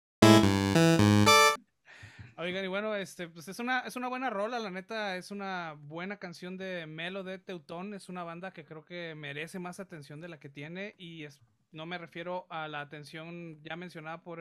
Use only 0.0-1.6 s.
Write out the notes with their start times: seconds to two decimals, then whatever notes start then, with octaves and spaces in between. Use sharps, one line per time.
0.22 A2 G#3 E4
0.43 G2
0.75 E3
0.99 G#2
1.26 A4 D5 D6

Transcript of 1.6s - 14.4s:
Oigan, y bueno, este, pues es una, es una buena rola, la neta, es una buena canción de Melo de Teutón, es una banda que creo que merece más atención de la que tiene y es, no me refiero a la atención ya mencionada por